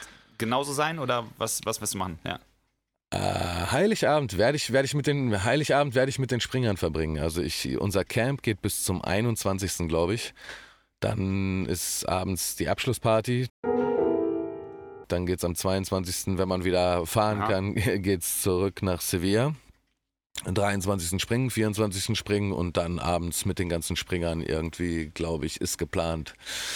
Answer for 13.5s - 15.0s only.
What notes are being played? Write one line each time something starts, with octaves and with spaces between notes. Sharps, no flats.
B3 G#4 A#4
G#4 A#4
E4 G4 A4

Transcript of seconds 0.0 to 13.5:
genauso sein oder was, was wirst du machen? Ja. Äh, Heiligabend werde ich, werde ich mit den Heiligabend werde ich mit den Springern verbringen. Also ich, unser Camp geht bis zum 21. glaube ich. Dann ist abends die Abschlussparty.